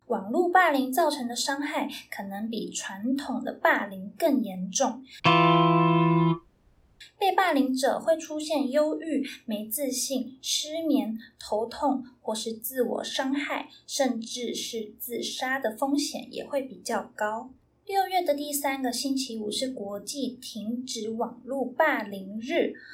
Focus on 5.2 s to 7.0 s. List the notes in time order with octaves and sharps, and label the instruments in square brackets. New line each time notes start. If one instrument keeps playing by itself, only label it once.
[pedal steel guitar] E3 F4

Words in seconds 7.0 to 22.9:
被霸凌者会出现忧郁、没自信、失眠、头痛，或是自我伤害，甚至是自杀的风险也会比较高。六月的第三个星期五是国际停止网络霸凌日。